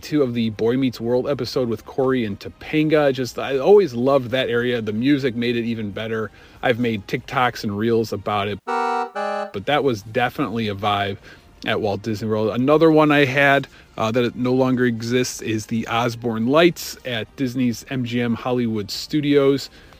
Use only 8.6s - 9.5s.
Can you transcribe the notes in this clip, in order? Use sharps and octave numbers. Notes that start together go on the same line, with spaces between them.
B3 G4 A#4 F#5 E6
G#3 G#4 D5 G5 E6 F#6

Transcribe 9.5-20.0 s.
but that was definitely a vibe at Walt Disney World. Another one I had uh, that no longer exists is the Osborne Lights at Disney's MGM Hollywood Studios.